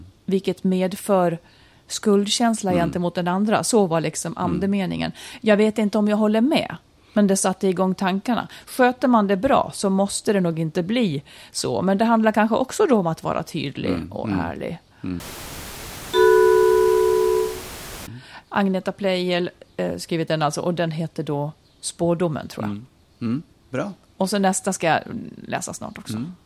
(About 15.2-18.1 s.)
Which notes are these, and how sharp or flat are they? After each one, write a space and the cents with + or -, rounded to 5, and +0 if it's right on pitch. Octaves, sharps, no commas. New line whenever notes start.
F#4 +0 A4 -20 B5 +0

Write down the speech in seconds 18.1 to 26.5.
Agneta Pleijel eh, skrivit den alltså och den heter då Spådomen tror jag. Mm. Bra. Och så nästa ska jag läsa snart också.